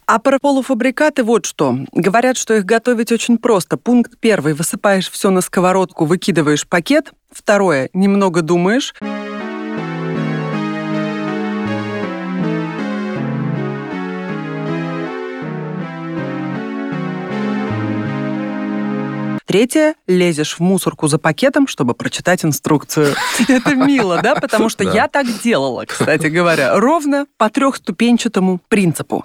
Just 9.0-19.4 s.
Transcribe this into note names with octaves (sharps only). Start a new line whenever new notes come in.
G#3 C#4 G#4 D#5
A3 D#4 F#4
E3 C4 F#4 A4
D#3 A3 C4 F#4 C#5
D#3 G#3 D#4 G#4 D#5
D#3 G#3 D#4 A4 D#5
G#3 D#4 F#4 A4
A2 G#3 D#4 G#4 C#5
F#3 C4 E4
E3 A3 D#4 A4
G#3 C#4 F#4 C5
C#3 E3 A3 C4
C#3 G#3 D#4 F#4
F#3 C#4 F#4 A4
D#3 G#3 C#4 G#4
E3 C4 E4 G#4 D#5
C4 F#4 A4
D#3 F#3 A3
E3 C4 E4
C#3 F#3 C4 D#4
A3 C#4 F#4
D#3 F#3 C4 F#4
C#3 G#3 C4 F#4 A4
A2 G#3 C4 D#4
C#3 G#3 C4 D#4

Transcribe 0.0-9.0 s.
А про полуфабрикаты вот что. Говорят, что их готовить очень просто. Пункт первый. Высыпаешь все на сковородку, выкидываешь пакет, Второе, немного думаешь.